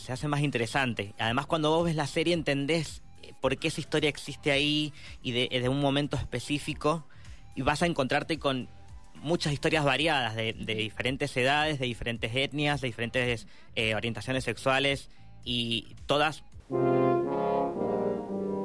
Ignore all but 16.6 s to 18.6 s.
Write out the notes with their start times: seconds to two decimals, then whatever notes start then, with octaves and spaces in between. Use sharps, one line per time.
16.70 C#2 C3 F3 C4 F4
17.22 C#2 C#3 F3
17.74 A#1 G#2 G3 A#3
18.26 G#1 G2 G3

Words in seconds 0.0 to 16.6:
se hace más interesante. Además, cuando vos ves la serie entendés eh, por qué esa historia existe ahí y de, de un momento específico y vas a encontrarte con muchas historias variadas de, de diferentes edades, de diferentes etnias, de diferentes eh, orientaciones sexuales y todas